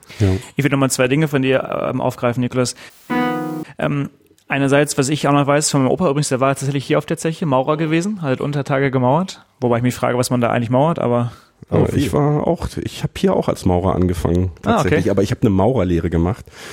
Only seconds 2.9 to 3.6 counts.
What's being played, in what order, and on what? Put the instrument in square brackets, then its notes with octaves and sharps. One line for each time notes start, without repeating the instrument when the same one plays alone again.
[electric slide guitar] D#3 F3 [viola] B3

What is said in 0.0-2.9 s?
Ja. Ich will nochmal zwei Dinge von dir ähm, aufgreifen, Niklas.